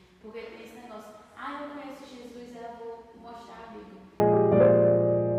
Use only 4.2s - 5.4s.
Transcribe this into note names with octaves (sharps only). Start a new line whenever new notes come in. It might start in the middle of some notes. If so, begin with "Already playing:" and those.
Already playing: A#2 F3 G#3 G#4 D#5
G4
A#2 F3 G#3 D5
C5
D5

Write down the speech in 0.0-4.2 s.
Porque tem esse negócio, ah, eu conheço Jesus, eu vou mostrar a Bíblia.